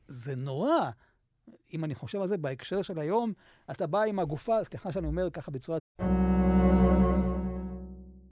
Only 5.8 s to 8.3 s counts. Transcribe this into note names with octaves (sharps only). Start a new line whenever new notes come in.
C2 F#3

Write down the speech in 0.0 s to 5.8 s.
זה נורא. אם אני חושב על זה בהקשר של היום, אתה בא עם הגופה, סליחה שאני אומר ככה בצורה